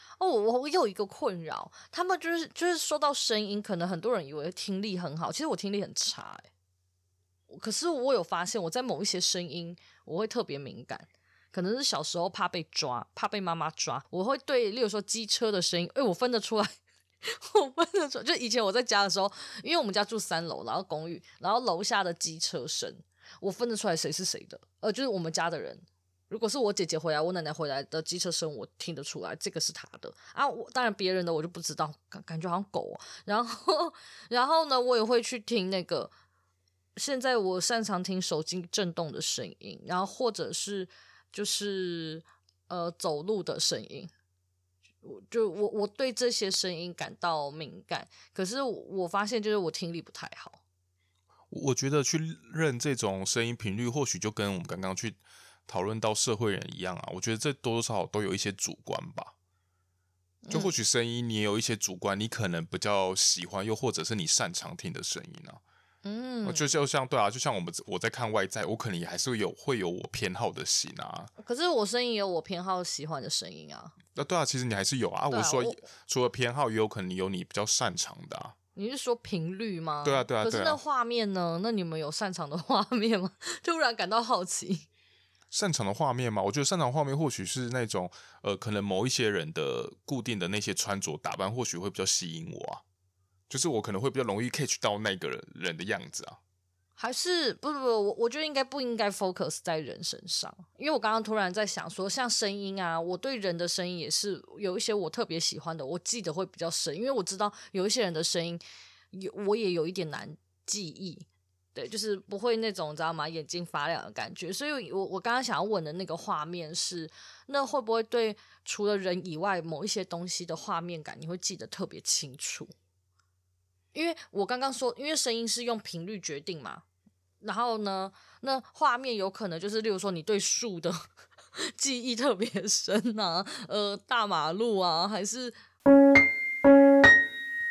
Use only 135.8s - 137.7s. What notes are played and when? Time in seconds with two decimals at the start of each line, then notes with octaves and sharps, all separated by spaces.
135.86 C#4
136.15 C7
136.64 C#4
137.04 A#6